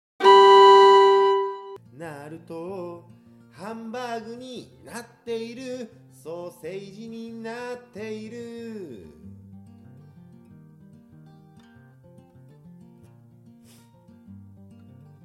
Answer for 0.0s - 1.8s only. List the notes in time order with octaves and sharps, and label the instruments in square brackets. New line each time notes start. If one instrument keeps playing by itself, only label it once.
[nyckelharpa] G4 B5